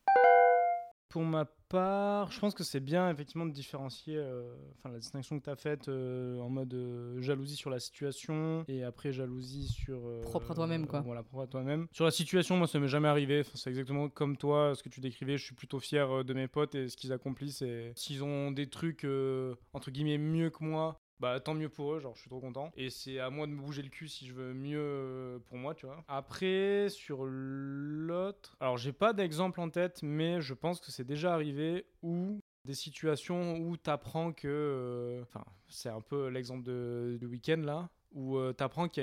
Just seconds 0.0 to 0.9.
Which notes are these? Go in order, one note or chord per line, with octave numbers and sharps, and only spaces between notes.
G5
B4
F5